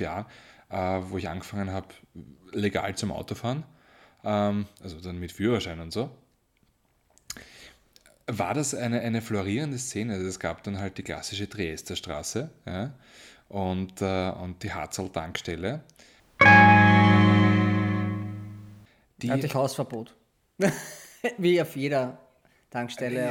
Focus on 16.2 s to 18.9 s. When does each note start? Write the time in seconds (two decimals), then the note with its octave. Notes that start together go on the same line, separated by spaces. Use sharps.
16.41 G#2 F#3 C#5 G#5